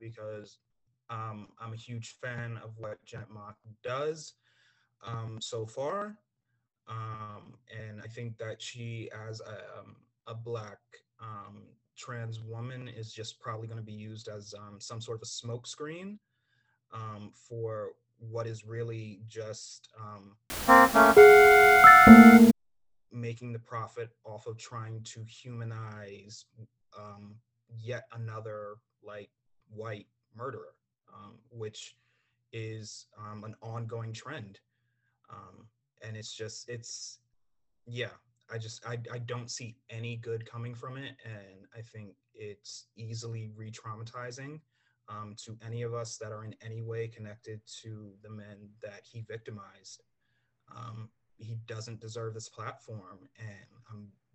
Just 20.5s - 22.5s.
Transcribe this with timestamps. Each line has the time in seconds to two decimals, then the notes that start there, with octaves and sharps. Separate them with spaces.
20.68 A#3 C4
20.94 A3 A#3 C#4
21.17 G#4 F5 F#5
21.84 E6 A6
22.07 A3 A#3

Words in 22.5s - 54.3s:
making the profit off of trying to humanize um, yet another like white murderer, which is an ongoing trend. Um, and it's just, it's, yeah, I just, I, I don't see any good coming from it. And I think it's easily re traumatizing um, to any of us that are in any way connected to the men that he victimized. Um, he doesn't deserve this platform, and I'm